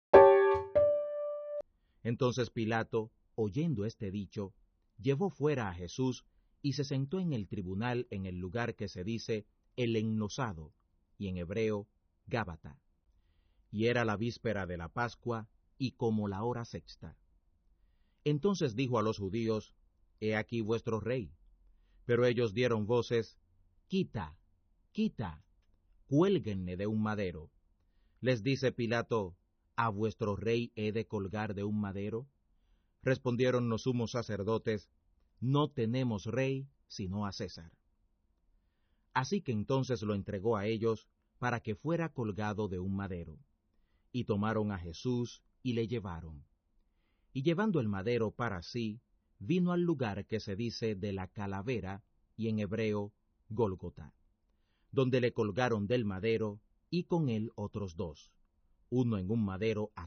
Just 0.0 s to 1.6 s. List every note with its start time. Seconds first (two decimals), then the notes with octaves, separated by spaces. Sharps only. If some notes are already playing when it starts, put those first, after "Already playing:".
0.13 G4 C#5 A5
0.75 D5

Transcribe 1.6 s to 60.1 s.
Entonces Pilato, oyendo este dicho, llevó fuera a Jesús y se sentó en el tribunal en el lugar que se dice el enlosado, y en hebreo Gábata. Y era la víspera de la Pascua, y como la hora sexta. Entonces dijo a los judíos, He aquí vuestro rey. Pero ellos dieron voces, Quita, quita, cuélguenle de un madero. Les dice Pilato, ¿a vuestro rey he de colgar de un madero? Respondieron los sumos sacerdotes, No tenemos rey sino a César. Así que entonces lo entregó a ellos para que fuera colgado de un madero. Y tomaron a Jesús y le llevaron. Y llevando el madero para sí, vino al lugar que se dice de la calavera, y en hebreo, Gólgota donde le colgaron del madero, y con él otros dos, uno en un madero a